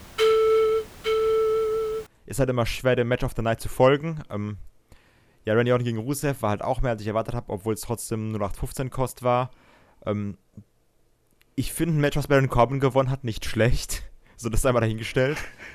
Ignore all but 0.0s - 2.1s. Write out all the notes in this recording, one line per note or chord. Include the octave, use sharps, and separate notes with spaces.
A4
A4